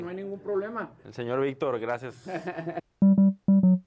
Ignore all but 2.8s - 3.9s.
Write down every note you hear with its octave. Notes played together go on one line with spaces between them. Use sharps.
G3
G3
G3
F#3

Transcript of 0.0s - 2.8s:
sí. No hay ningún problema. El señor Víctor, gracias.